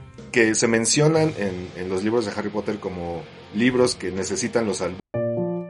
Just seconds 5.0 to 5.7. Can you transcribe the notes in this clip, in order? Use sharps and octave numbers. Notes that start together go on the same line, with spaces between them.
A#2 D5
F3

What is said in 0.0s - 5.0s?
que se mencionan en, en los libros de Harry Potter como libros que necesitan los,